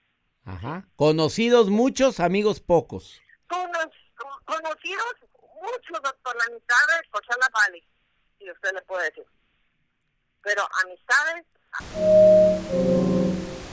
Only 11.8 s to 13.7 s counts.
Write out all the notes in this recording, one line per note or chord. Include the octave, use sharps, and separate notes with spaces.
A2 F#3 D#5
E2 C3 F#3 C5